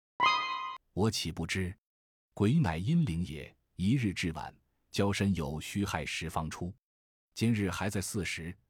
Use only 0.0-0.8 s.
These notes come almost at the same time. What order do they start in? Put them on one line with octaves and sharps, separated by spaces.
B5 C6 D#6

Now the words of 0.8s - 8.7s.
：“我岂不知？鬼乃阴灵也，一日至晚，交身有虚害时方出。今日还在巳时，